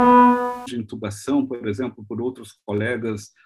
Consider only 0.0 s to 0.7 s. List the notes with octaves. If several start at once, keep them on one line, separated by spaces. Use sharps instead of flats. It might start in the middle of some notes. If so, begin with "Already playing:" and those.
Already playing: B3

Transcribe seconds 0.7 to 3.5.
de intubação, por exemplo, por outros colegas